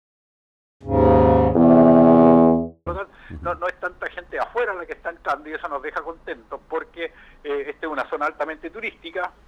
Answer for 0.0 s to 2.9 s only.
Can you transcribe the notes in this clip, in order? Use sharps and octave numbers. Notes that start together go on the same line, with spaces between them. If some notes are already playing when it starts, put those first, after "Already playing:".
D#2 G#2 C#3
E2 C3